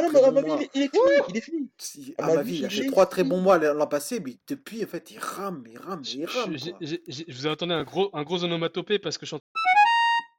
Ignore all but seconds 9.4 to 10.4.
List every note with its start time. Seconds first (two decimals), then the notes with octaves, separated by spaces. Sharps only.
9.56 E6
9.66 F#5
9.75 G#5
9.85 A#5